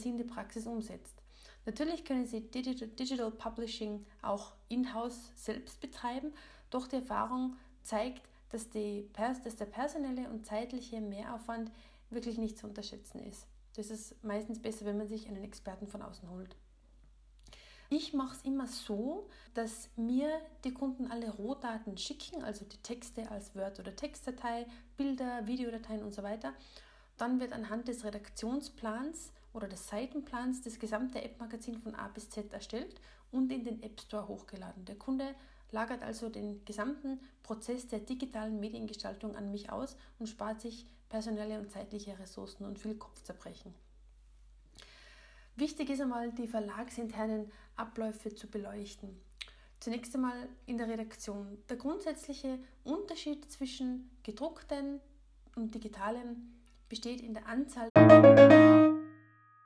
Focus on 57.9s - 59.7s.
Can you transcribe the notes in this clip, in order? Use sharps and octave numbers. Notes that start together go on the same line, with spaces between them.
A2 D#4 D#5
D#4 D#5
C#4 C#5
C#4 C#5
D#4 D#5